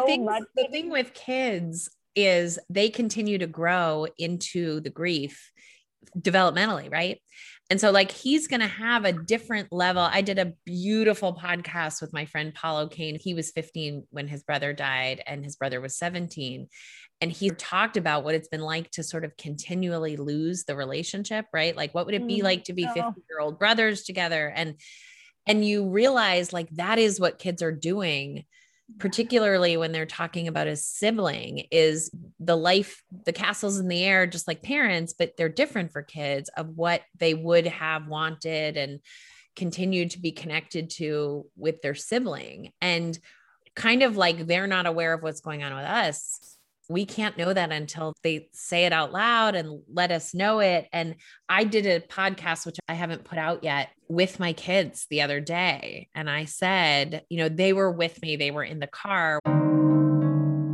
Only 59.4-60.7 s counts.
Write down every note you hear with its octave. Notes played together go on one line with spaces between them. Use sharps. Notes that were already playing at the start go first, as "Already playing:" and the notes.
D3 D#3 G3 A#3 C4 D#4
A3
C#4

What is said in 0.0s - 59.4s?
so thing much. the thing with kids is they continue to grow into the grief developmentally, right? And so, like, he's going to have a different level. I did a beautiful podcast with my friend Paulo Kane. He was 15 when his brother died, and his brother was 17. And he talked about what it's been like to sort of continually lose the relationship, right? Like, what would it be Mm, like to be no. 50 year old brothers together? And and you realize like that is what kids are doing particularly when they're talking about a sibling is the life the castles in the air just like parents but they're different for kids of what they would have wanted and continued to be connected to with their sibling. And kind of like they're not aware of what's going on with us we can't know that until they say it out loud and let us know it. And I did a podcast, which I haven't put out yet, with my kids the other day. And I said, you know, they were with me, they were in the car